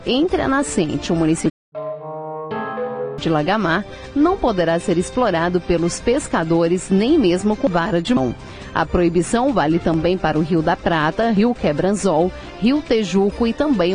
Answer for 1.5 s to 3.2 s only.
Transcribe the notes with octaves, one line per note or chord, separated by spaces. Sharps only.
D3 D#5
D#3
A3 C4 G#4
C#3 B4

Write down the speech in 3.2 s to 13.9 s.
de Lagamar não poderá ser explorado pelos pescadores nem mesmo com vara de mão. A proibição vale também para o Rio da Prata, Rio Quebranzol, Rio Tejuco e também